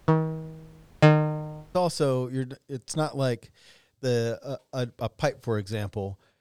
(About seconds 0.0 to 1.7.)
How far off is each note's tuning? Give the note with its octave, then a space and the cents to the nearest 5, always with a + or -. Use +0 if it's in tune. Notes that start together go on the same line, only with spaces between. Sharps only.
D#3 +40
D#3 -30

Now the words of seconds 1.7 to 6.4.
also you're. It's not like the uh, a, a pipe, for example.